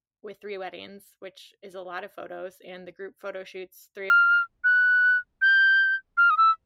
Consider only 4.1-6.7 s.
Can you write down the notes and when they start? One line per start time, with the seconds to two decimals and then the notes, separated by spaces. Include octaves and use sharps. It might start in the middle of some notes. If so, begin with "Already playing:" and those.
Already playing: F6
4.64 F#6
5.42 G6
6.17 F6
6.30 D#6
6.37 E6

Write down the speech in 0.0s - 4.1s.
with three weddings, which is a lot of photos, and the group photo shoots, three